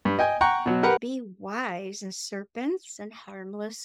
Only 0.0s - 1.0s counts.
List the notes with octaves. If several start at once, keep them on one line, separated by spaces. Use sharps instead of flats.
G2
D#5 G5 G#5
F#5 G5 A#5 C#6
B2 F#3
G4 A#4 B4 F#5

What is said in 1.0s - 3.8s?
Be wise as serpents and harmless